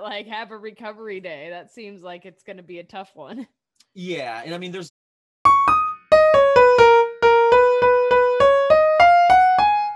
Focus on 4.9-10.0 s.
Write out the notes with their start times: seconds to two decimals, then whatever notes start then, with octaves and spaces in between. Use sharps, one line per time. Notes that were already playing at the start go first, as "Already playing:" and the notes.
5.45 C#6
5.68 D#6
6.12 D#5
6.34 C#5
6.56 B4
6.78 A#4
7.22 A#4
7.52 B4
7.82 B4
8.11 B4
8.40 C#5
8.70 D#5
9.00 F5
9.30 F#5
9.58 G#5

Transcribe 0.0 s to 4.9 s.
like have a recovery day? That seems like it's going to be a tough one. Yeah, and I mean, there's